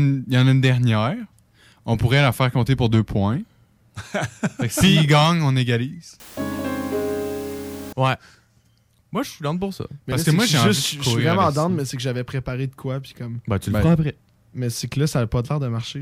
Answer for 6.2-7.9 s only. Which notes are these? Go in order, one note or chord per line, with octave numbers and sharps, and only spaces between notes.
F2 C#3 G#3 C#4 D#4 C#5
C#5
C4 C5
G#3 G#4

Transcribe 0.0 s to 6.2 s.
une, il y en a une dernière. On pourrait la faire compter pour deux points. fait que s'il gagne, on égalise.